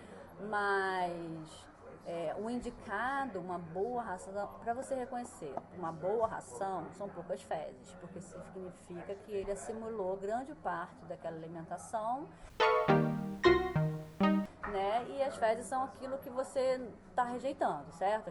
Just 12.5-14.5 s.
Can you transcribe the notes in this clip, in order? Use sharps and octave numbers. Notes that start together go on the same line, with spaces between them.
A4 B4 D#5 F5 C#6
D#3 G3 A#3 G4
C2 F4 F#4 C6 A#6
D#3
G3 D#4